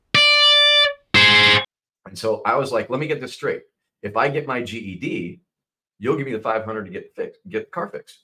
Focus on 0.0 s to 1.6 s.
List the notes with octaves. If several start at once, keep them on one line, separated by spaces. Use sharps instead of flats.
D5
G#4 C5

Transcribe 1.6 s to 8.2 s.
And so I was like, let me get this straight. If I get my GED, you'll give me the 500 to get fixed, get the car fixed.